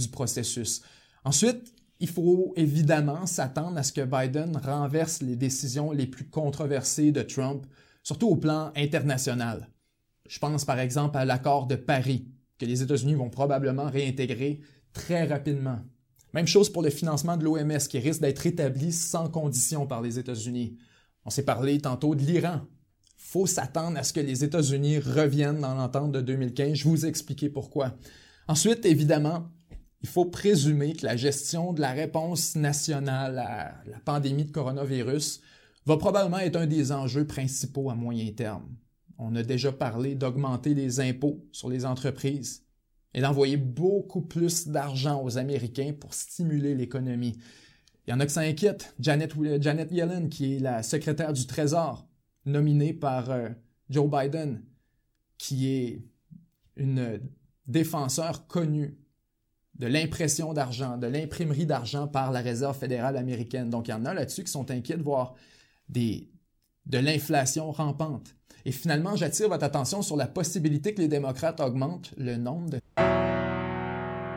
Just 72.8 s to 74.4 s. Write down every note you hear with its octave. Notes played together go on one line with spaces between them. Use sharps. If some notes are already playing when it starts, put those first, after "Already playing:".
E2 B2 F#3 E5